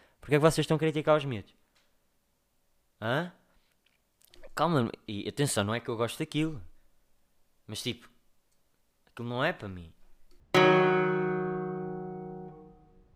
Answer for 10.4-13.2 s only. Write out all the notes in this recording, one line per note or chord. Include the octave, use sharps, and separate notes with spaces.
D#3 F#3